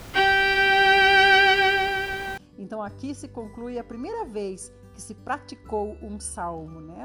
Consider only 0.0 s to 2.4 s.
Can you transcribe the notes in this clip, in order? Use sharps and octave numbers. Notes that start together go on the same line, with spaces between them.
G4 G5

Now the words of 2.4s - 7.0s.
Então aqui se conclui a primeira vez que se praticou um salmo, né?